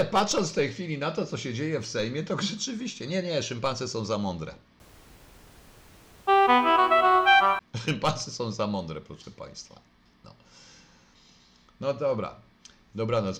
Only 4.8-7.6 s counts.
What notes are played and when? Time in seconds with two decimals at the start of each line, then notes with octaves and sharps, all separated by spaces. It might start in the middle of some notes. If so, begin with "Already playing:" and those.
6.28 G4
6.48 B3
6.65 E4
6.78 F#4
6.91 E5
7.02 F#4
7.26 G5
7.41 G3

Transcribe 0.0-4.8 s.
patrząc w tej chwili na to, co się dzieje w Sejmie, to rzeczywiście, nie, nie, szympanse są za mądre.